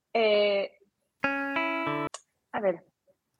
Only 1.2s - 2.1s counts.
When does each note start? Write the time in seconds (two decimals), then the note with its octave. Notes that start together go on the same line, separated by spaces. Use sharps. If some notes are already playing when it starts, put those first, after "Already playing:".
1.24 C#4
1.56 E4
1.87 D3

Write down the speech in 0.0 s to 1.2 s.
Eh,